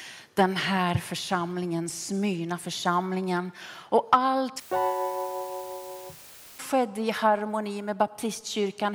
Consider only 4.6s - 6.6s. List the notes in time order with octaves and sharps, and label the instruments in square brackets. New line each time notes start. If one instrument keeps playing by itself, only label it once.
[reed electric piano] F#4 C#5 F#5 A5 B5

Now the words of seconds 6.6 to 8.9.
skedde i harmoni med baptistkyrkan